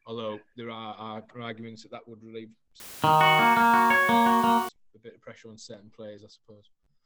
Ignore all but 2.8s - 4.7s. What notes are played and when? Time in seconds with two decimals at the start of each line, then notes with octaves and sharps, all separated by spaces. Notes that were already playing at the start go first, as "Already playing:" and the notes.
3.04 D#3
3.21 F#4
3.39 A#3
3.57 A#3
3.74 F#4
3.90 C#5
4.09 A#3
4.26 F#4
4.44 A#3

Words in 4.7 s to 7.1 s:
a bit of pressure on certain players, I suppose.